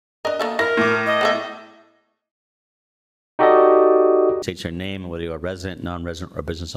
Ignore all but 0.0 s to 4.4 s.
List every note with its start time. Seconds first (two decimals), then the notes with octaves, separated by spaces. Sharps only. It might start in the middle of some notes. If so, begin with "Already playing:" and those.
0.25 D4 A#4 D#5
0.39 A#3 A4 E5
0.59 E4 A#4 A#6
0.77 A2 D6
1.06 D#5
1.21 B3 A4 E5
3.39 D#4 F#4 G4 A4 D5 D#5